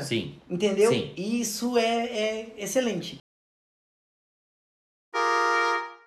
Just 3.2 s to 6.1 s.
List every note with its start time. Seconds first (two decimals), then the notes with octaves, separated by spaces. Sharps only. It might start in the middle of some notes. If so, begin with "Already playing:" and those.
5.14 F4 G4 G#4 A#4